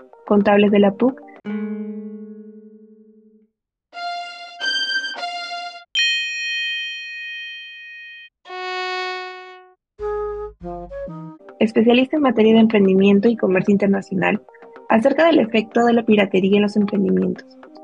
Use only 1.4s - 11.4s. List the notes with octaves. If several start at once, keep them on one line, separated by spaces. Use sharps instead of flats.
G#3 A3
F5
G6
F5
A#6 D#7 G7
F#4
G#1 G#4
G1 F3
C#5
E3 D#4